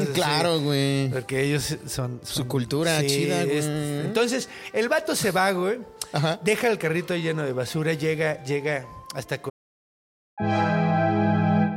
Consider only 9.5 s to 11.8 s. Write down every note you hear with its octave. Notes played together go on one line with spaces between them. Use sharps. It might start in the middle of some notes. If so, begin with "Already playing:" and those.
G#2 E3 G#3 E5 G5 G#5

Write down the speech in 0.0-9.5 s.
así. Claro, güey. Porque ellos son... Su cultura chida, güey. Entonces, el vato se va, güey. Ajá. Deja el carrito lleno de basura, llega, llega hasta...